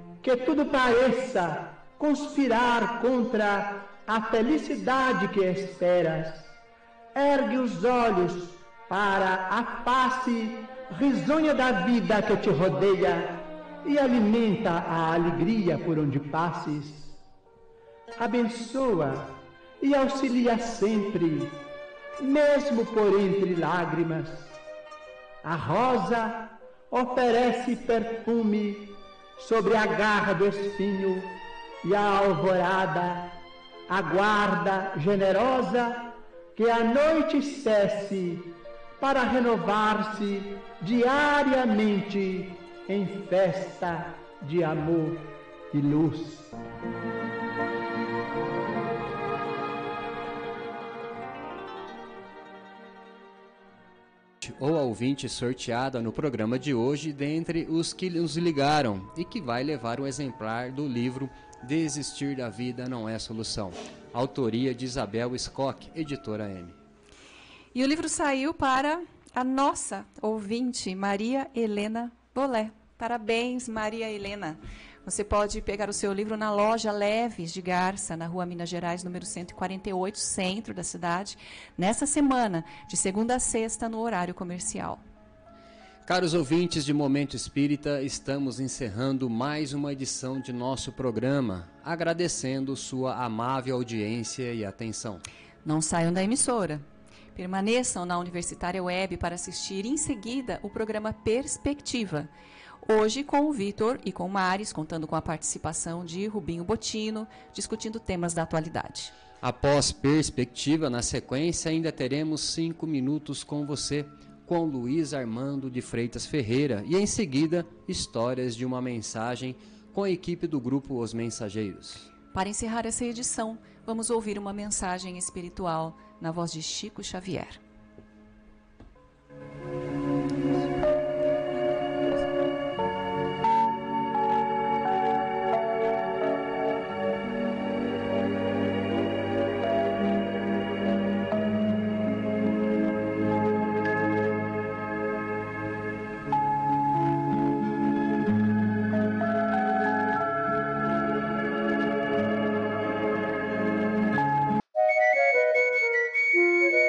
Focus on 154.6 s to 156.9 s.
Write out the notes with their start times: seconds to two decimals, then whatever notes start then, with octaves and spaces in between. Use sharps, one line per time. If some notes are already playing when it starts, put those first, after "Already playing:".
154.75 D#5 F#5
154.89 C#7
154.95 D#5 F#5
155.01 B6
155.13 C#5 F5 C#7
155.34 B4 D#5
155.54 B4 C#7
155.74 C#7
155.80 A#4
155.94 B6
156.14 C#7
156.33 F4
156.62 C#5
156.72 B4 D#5